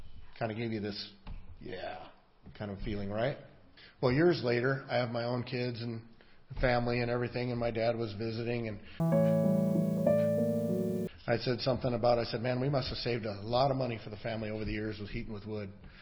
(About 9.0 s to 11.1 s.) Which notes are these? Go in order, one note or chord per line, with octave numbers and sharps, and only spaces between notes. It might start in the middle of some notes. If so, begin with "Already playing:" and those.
Already playing: E3
A2 C#5
G3
E3
C#5
A2 D5
A#3
F#3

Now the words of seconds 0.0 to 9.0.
Kind of gave you this, yeah, kind of feeling, right? Well, years later, I have my own kids and family and everything, and my dad was visiting, and